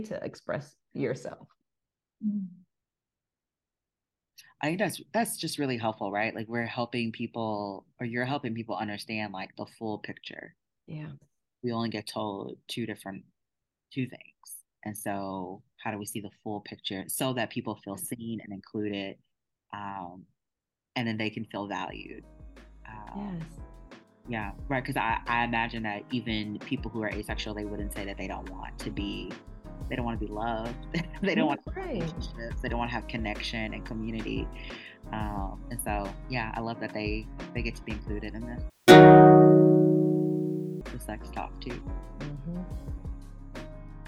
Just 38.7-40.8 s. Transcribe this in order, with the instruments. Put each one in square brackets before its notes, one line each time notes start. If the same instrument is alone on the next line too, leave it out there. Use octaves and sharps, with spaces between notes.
[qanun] D#3 F#3 D#4 F#4